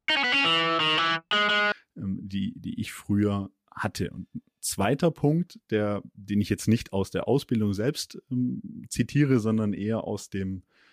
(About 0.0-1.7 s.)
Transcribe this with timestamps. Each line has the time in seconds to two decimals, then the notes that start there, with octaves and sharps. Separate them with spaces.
0.10 D#4
0.17 C#4
0.24 B3
0.32 C#4
0.45 E3
0.80 D#3
0.98 E3
1.33 G#3
1.50 G#3